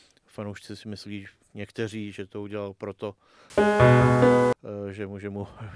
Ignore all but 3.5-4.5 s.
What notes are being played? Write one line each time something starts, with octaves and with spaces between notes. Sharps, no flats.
G#3
B2
B2
B3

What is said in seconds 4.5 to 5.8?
eh, že mu, že mu